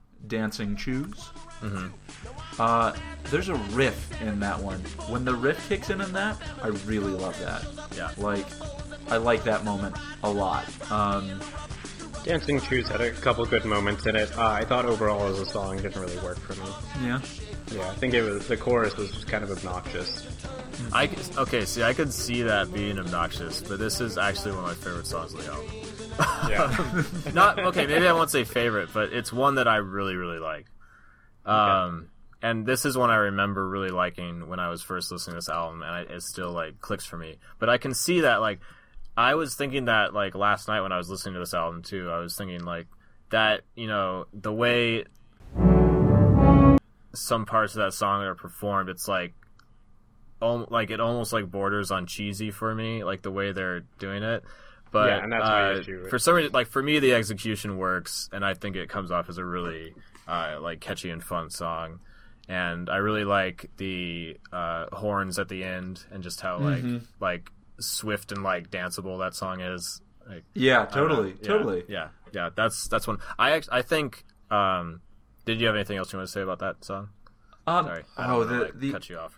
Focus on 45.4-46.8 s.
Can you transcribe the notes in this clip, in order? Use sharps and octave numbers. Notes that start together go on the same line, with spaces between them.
B1 F#2 D3 E3 F#3
F1 D2 G#2 D3
F1 C2 C#3 E3 C#4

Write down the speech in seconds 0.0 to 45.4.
"Dancing Choose." Mm-hmm. Uh, there's a riff in that one. When the riff kicks in in that, I really love that. Yeah. Like, I like that moment a lot. Um, Dancing Shoes had a couple good moments in it. Uh, I thought overall as a song didn't really work for me. yeah. Yeah, I think it was the chorus was just kind of obnoxious. I c- okay. See, I could see that being obnoxious, but this is actually one of my favorite songs of the album. Yeah, Not okay. Maybe I won't say favorite, but it's one that I really, really like. Um, and this is one I remember really liking when I was first listening to this album, and I, it still like clicks for me. But I can see that like I was thinking that like last night when I was listening to this album too. I was thinking like that you know the way